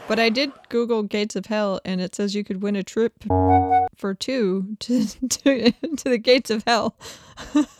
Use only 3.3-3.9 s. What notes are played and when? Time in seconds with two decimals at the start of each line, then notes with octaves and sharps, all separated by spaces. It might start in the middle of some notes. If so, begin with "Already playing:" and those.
Already playing: F#2
3.48 F#5
3.69 F#5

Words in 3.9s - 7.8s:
for two to to, to the Gates of Hell.